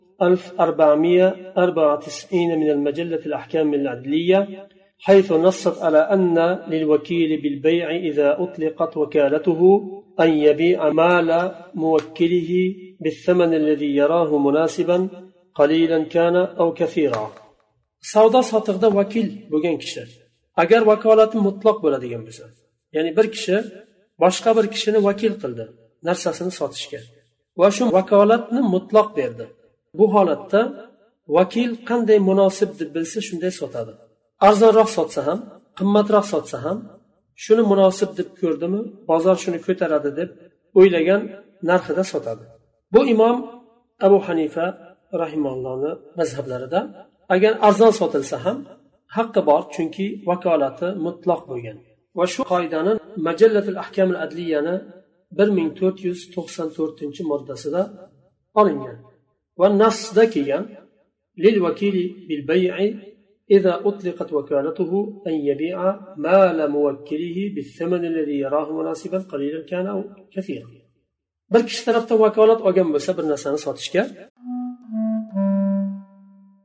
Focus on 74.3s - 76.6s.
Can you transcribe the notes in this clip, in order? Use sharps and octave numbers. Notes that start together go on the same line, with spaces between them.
B3
A3
G3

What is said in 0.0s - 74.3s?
1494 من المجلة الأحكام العدلية حيث نصت على أن للوكيل بالبيع إذا أطلقت وكالته أن يبيع مال موكله بالثمن الذي يراه مناسبا قليلا كان أو كثيرا savdo sotiqda vakil bo'lgan kishi agar vakolati mutloq bo'ladigan bo'lsa ya'ni bir kishi boshqa bir kishini vakil qildi narsasini sotishga va shu vakolatni mutloq berdi bu holatda vakil qanday munosib deb bilsa shunday sotadi arzonroq sotsa ham qimmatroq sotsa ham shuni munosib deb ko'rdimi bozor shuni ko'taradi deb o'ylagan narxida sotadi. Bu imom abu hanifa rahimallohni mazhablarida agar arzon sotilsa ham haqqi bor chunki vakolati mutloq bo'lgan. Va shu qoidani majallatul ahkamul adliyani bir ming to'rt yuz to'qson to'rtinchi moddasida olingan. Va nasda kelgan lil vakili bil bay'i إذا أطلقت وكالته أن يبيع مال موكله بالثمن الذي يراه مناسبا قليلا كان أو كثيرا bir kishi tarafdan vakolat olgan bo'lsa bir narsani sotishga